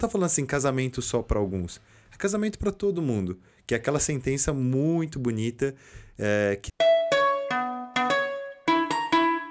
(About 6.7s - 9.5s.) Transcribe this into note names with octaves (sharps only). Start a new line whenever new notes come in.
E5
C#5
B3
B3
C#5
E4
A#5
E4